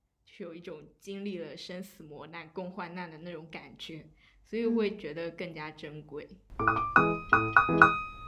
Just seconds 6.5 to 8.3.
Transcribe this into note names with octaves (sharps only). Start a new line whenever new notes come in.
A2 D6
D#6
D6
E3 G#3 D#6
A2 D#6
D#6
E3 G#3
D#6